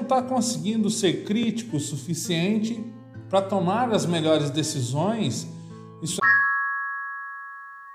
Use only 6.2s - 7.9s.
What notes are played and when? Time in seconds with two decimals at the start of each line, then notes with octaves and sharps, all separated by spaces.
6.21 C#6 E6 G#6 A#6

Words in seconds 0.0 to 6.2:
está conseguindo ser crítico o suficiente para tomar as melhores decisões, isso